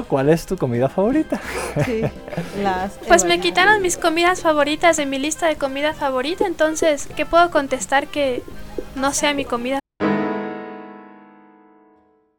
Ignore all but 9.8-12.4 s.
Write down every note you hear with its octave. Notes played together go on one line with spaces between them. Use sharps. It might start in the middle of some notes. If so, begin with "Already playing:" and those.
D#3 G#3 A3 B3 E4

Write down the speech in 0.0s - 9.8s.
cuál es tu comida favorita. Sí, las Pues me quitaron mis comidas favoritas de mi lista de comida favorita, entonces, ¿qué puedo contestar que no sea mi comida